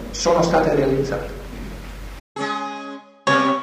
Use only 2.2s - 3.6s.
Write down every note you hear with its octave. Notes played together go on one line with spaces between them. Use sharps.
G#3 C#4 G#4
C3 G3 B3 C#5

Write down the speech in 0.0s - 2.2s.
sono state realizzate.